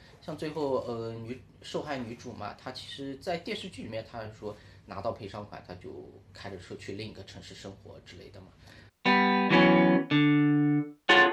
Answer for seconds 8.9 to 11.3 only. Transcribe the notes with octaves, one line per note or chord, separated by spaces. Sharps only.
G3 B3
E3 F#3 B3 C#4
D3
F4 G#4 A4 C#5 F#5